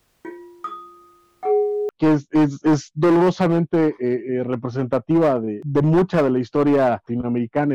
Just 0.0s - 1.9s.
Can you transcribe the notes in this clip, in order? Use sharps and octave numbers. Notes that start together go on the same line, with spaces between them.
F4
D#6
G#4 F#5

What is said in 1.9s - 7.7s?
Que es, es, es dolorosamente eh, eh, representativa de, de, mucha de la historia latinoamericana